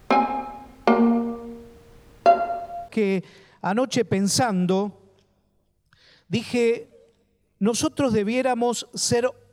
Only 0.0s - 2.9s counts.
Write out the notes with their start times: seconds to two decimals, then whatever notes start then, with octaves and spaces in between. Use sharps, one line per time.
0.10 C4 G#5
0.87 A#3
2.26 F5